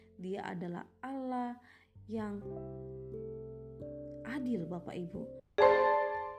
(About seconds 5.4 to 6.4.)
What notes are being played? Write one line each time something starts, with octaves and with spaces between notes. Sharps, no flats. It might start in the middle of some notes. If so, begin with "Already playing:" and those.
G#4 C5 D5 A5 C6